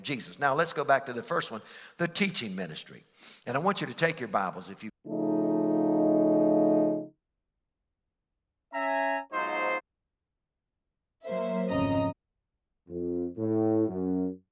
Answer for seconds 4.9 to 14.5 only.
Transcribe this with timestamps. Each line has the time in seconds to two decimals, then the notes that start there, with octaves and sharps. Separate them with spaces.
5.07 C#3 F3 A3 D#4
8.74 C#4 E5 G#5 A#5
9.32 B1 G#2 F#3 D#4 F4 C5
11.25 F#3 A#3 C5 E5
11.70 G#1 F2 C#3 D#5 A#5
12.89 F2
13.37 A2
13.88 F#2